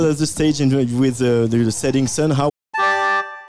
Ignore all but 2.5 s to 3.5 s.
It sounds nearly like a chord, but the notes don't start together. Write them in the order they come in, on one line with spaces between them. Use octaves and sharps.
A5 G4 D5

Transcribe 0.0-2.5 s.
off the stage and with uh, the setting sun. How